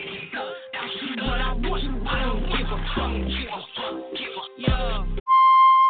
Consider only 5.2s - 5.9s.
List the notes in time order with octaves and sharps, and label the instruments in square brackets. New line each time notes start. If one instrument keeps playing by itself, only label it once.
[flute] C6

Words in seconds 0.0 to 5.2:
that's. What I want, I don't give a fuck. Yeah,